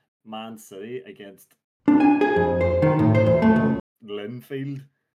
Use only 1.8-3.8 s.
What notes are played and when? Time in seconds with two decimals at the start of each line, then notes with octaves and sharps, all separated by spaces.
1.88 D4
2.00 G#5
2.21 G#4
2.36 F2
2.61 C5
2.82 D#3
2.99 A2
3.15 C5
3.26 E2
3.42 A3
3.56 C#2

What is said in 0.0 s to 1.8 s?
Man City against